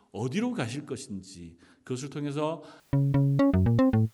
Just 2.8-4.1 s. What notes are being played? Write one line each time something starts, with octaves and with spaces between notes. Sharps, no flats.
C#3
C#3
C#4
F#2
A#2
C4
A2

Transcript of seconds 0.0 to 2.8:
어디로 가실 것인지, 그것을 통해서